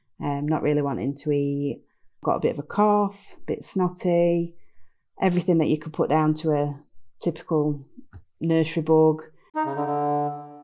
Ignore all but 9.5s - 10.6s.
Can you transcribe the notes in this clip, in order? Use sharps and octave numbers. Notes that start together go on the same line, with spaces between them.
D#4
C#3
D3
D3